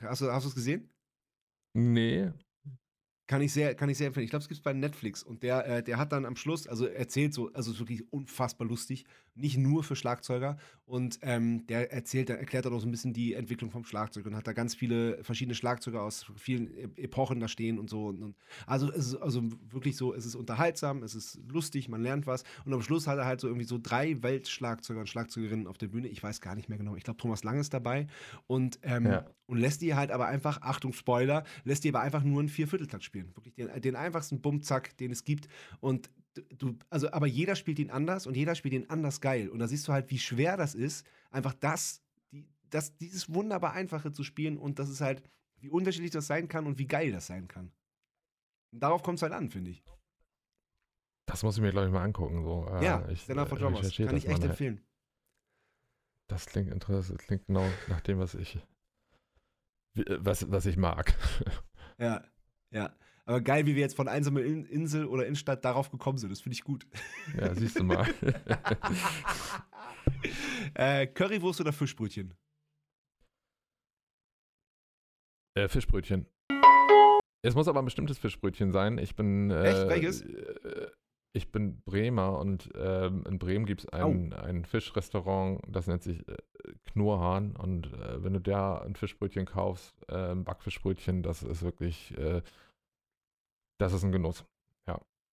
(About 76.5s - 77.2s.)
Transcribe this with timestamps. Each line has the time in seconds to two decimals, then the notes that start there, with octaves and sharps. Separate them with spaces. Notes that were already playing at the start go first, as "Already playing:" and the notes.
Already playing: C#4
76.63 B5
76.89 G#4